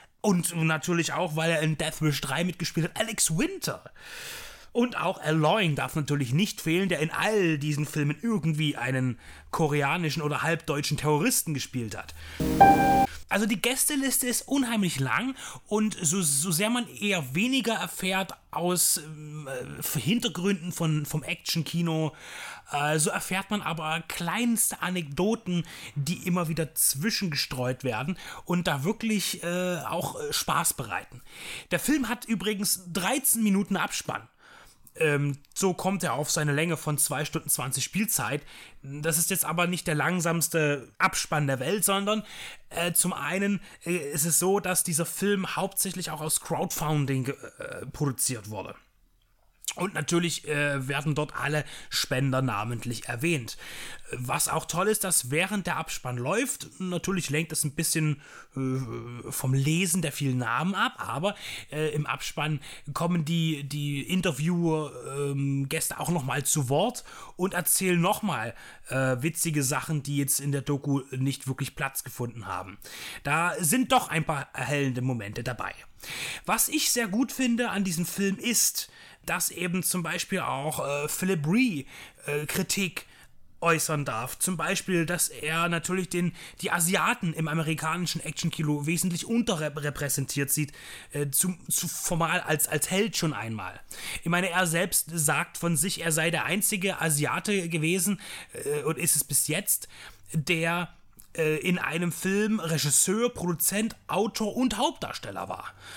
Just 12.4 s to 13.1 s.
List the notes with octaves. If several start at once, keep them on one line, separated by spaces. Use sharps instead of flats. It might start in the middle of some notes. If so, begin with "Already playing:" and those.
Already playing: C2 C3 D#3
G5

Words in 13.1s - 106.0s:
Also die Gästeliste ist unheimlich lang und so, so sehr man eher weniger erfährt aus äh, Hintergründen von, vom Actionkino, äh, so erfährt man aber kleinste Anekdoten, die immer wieder zwischengestreut werden und da wirklich äh, auch äh, Spaß bereiten. Der Film hat übrigens 13 Minuten Abspann. Ähm, so kommt er auf seine Länge von 2 Stunden 20 Spielzeit. Das ist jetzt aber nicht der langsamste Abspann der Welt, sondern äh, zum einen äh, ist es so, dass dieser Film hauptsächlich auch aus Crowdfunding äh, produziert wurde. Und natürlich äh, werden dort alle Spender namentlich erwähnt. Was auch toll ist, dass während der Abspann läuft, natürlich lenkt es ein bisschen äh, vom Lesen der vielen Namen ab, aber äh, im Abspann kommen die, die Interview-Gäste ähm, auch nochmal zu Wort und erzählen nochmal äh, witzige Sachen, die jetzt in der Doku nicht wirklich Platz gefunden haben. Da sind doch ein paar erhellende Momente dabei. Was ich sehr gut finde an diesem Film ist, dass eben zum Beispiel auch äh, Philip Ree äh, Kritik äußern darf. Zum Beispiel, dass er natürlich den, die Asiaten im amerikanischen Action-Kino wesentlich unterrepräsentiert sieht, äh, zu, zu formal als, als Held schon einmal. Ich meine, er selbst sagt von sich, er sei der einzige Asiate gewesen äh, und ist es bis jetzt, der in einem Film Regisseur, Produzent, Autor und Hauptdarsteller war.